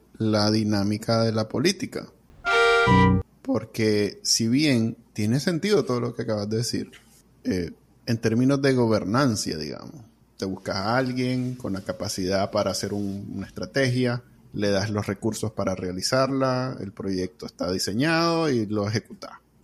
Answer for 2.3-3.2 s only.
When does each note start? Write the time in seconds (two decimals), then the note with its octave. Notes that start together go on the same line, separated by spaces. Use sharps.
2.46 G4 A#4 F5
2.87 B1 F#2 B5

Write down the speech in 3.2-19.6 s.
porque si bien tiene sentido todo lo que acabas de decir, eh, en términos de gobernancia, digamos, te buscas a alguien con la capacidad para hacer una estrategia, le das los recursos para realizarla, el proyecto está diseñado y lo ejecutas.